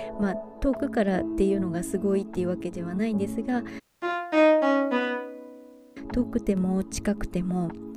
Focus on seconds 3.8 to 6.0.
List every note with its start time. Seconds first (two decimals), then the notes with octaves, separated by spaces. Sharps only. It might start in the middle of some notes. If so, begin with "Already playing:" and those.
4.02 F4
4.32 D#4
4.62 C#4
4.91 B3